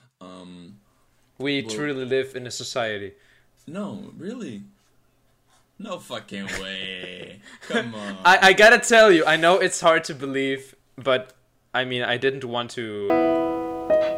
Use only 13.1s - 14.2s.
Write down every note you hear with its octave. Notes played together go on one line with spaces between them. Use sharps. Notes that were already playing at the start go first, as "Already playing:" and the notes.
Already playing: B3 E4 E5
D#5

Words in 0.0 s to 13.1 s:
Um, We Well- truly live in a society. no, really. No fucking way. Come on. I, I gotta tell you, I know it's hard to believe, but I mean, I didn't want to